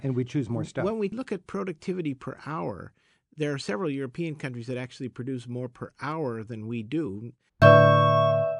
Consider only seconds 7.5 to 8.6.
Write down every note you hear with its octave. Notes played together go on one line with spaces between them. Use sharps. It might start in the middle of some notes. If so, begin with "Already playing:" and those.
A2 D3 B4 D5 E5 C#6 G6